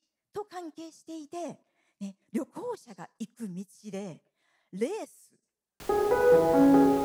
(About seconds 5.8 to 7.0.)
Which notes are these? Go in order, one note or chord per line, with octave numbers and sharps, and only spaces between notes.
G#4
B4
E3
C#4
G#4